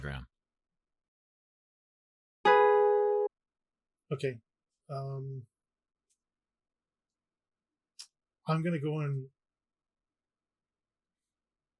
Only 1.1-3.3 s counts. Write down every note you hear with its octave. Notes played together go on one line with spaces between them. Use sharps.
G#4 B4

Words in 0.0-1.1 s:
ground.